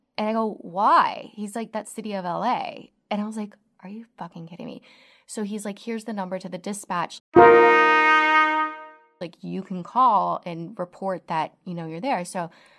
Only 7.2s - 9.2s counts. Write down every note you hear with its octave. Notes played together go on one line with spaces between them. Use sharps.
D#4 F4 A#4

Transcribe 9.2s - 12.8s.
Like you can call and report that, you know, you're there." So